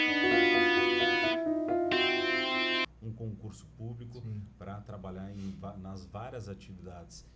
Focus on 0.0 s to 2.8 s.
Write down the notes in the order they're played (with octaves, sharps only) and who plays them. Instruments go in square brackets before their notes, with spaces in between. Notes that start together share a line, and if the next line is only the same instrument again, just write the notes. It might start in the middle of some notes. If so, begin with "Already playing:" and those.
Already playing: [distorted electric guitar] B3 [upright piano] D#4
[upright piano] D4
F#4
F4
F4
F#4
F4
E4
D#4
F4
[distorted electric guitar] C4 [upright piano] F#4